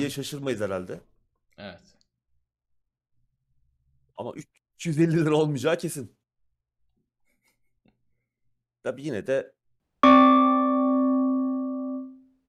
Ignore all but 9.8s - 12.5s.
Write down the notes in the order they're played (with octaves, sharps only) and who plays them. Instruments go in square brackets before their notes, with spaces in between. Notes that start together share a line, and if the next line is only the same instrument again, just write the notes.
[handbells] C4 D5 C#6 D6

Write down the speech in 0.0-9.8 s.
diye şaşırmayız herhalde. Evet. Ama 350 lira olmayacağı kesin. Tabii yine de